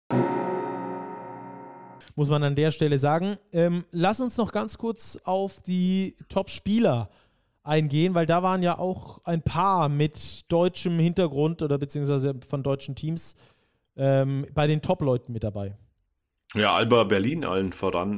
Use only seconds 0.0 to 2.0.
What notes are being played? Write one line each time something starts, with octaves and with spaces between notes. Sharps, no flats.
B1 C#3 F3 F#3 G#3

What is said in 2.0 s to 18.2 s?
muss man an der Stelle sagen. Ähm, lass uns noch ganz kurz auf die Top-Spieler eingehen, weil da waren ja auch ein paar mit deutschem Hintergrund oder beziehungsweise von deutschen Teams ähm, bei den Top-Leuten mit dabei. Ja, Alba Berlin allen voran.